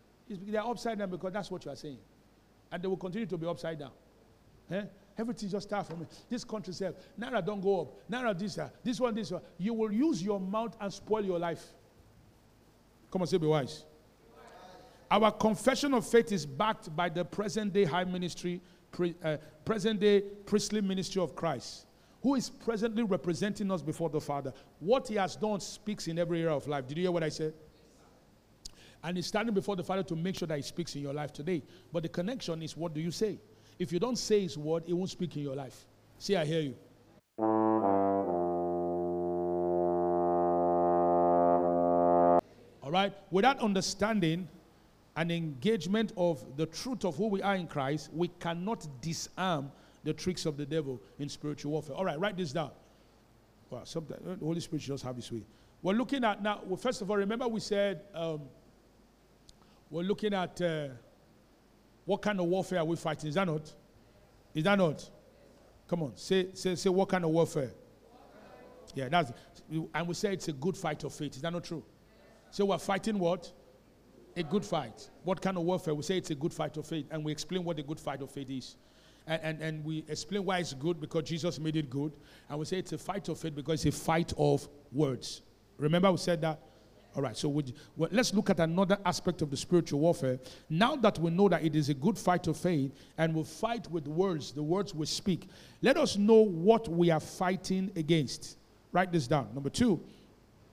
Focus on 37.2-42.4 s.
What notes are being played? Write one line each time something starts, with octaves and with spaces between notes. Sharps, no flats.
A2
G2
F2
F2